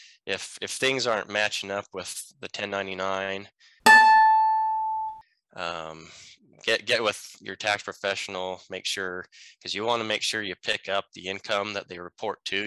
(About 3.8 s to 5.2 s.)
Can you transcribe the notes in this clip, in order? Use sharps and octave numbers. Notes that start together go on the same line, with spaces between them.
A5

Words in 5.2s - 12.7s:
um, get get with your tax professional. Make sure because you want to make sure you pick up the income that they report to